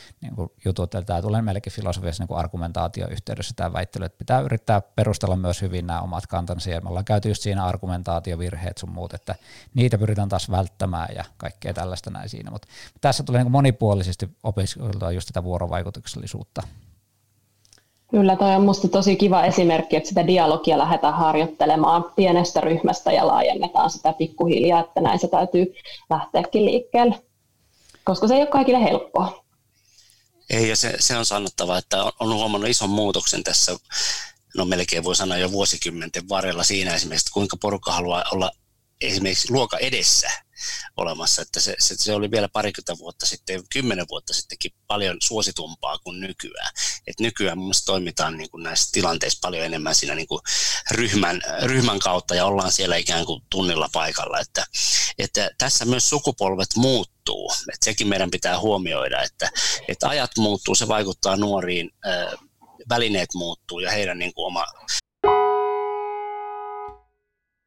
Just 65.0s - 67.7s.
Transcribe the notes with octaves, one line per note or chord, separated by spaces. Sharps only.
G#4 F#5 B5